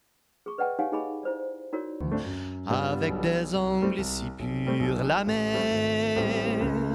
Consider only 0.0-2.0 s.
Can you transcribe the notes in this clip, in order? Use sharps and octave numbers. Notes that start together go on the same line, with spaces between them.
G#4 C#6
B4 D5 D#5 F#5 G5 A5
D#4 G4 C#5 F5 F#5 G#5
D#4 G4 G#4 D#5 G#5 B5
E4 C5 D5
D#4 E4 F#4 A#4 C#5 D5